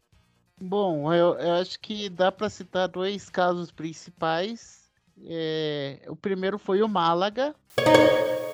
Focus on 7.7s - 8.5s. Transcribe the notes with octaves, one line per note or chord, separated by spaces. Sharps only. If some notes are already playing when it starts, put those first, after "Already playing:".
C#5
D#4
C#5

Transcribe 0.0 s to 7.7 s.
Bom, eu, eu acho que dá para citar dois casos principais. É, o primeiro foi o Málaga,